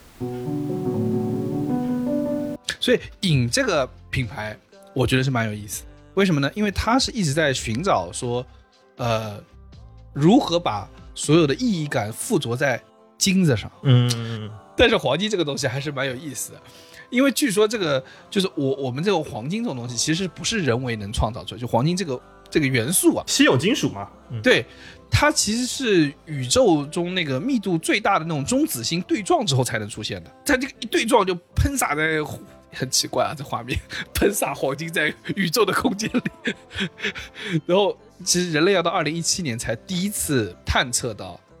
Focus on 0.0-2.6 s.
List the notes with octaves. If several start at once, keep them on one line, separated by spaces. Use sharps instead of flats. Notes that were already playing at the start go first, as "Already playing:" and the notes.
B2
D3
F#3
B2
A2
B2
C#3
D3
B3
B3
D4
D4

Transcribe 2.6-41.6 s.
所以影这个品牌，我觉得是蛮有意思。为什么呢？因为他是一直在寻找说，呃，如何把所有的意义感附着在金子上。嗯，但是黄金这个东西还是蛮有意思的，因为据说这个就是我我们这个黄金这种东西，其实不是人为能创造出来，就黄金这个这个元素啊，稀有金属嘛，嗯，对，它其实是宇宙中那个密度最大的那种中子星对撞之后才能出现的。它这个一对撞就喷洒在，很奇怪啊，这画面喷洒黄金在宇宙的空间里。然后，其实人类要到二零一七年才第一次探测到